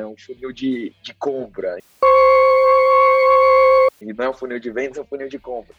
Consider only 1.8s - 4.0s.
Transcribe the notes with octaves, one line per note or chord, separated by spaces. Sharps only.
C5 C#6